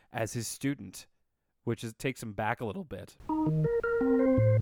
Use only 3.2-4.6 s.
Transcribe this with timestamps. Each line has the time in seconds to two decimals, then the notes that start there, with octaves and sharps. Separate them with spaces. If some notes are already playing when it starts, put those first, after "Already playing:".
3.29 D#4
3.46 D#3
3.64 A#4
3.84 A#4
4.01 C4
4.19 C5
4.37 A2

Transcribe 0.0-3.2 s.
as his student, which is takes him back a little bit.